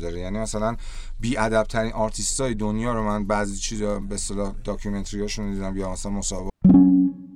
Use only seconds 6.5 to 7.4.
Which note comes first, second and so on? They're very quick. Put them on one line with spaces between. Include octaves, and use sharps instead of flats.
F#3 C4 C#4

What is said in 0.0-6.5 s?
داره. یعنی مثلا بی ادب ترین آرتیست های دنیا رو من بعضی چیزا به اصطلاح داکیومنتری هاشون دیدم یا مثلا مصاحبه